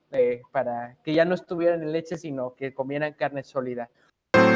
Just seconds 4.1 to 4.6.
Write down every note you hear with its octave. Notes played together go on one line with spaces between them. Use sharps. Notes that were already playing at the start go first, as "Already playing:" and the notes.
A2 F#3 A3 C4 C5